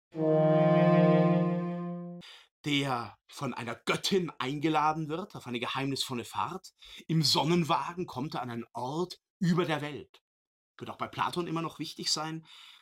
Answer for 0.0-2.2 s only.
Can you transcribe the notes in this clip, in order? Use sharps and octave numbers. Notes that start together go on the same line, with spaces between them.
D#3 F3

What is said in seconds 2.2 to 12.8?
der von einer Göttin eingeladen wird auf eine geheimnisvolle Fahrt. Im Sonnenwagen kommt er an einen Ort über der Welt. Wird auch bei Platon immer noch wichtig sein.